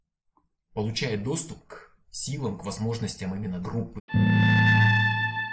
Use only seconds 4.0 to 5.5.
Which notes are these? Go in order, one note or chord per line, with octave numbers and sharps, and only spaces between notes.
A2 E3 G3 A#3 A5